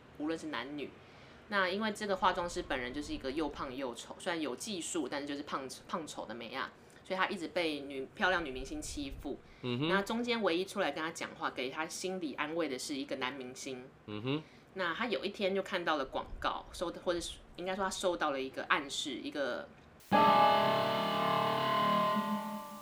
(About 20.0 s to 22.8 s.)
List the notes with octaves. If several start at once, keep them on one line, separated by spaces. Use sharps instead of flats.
G#3 D4 E5 G#5